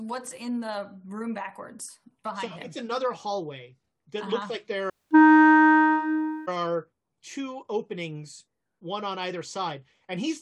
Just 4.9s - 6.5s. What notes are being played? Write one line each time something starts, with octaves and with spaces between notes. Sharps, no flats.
D#4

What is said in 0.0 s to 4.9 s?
what's in the room backwards behind So him? it's another hallway that Uh-huh. looks like there